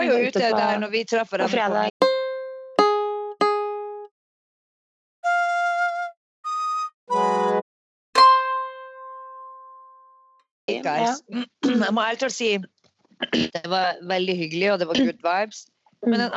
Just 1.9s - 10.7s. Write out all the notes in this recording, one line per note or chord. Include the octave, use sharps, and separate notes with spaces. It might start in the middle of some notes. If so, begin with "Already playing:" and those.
C5
G#4
G#4
F5
D#6
F#3 G#3 B4 B5
C5 C6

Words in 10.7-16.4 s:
Mikaels. Jeg må ærlig talt si det var veldig hyggelig, og det var good vibes. Men en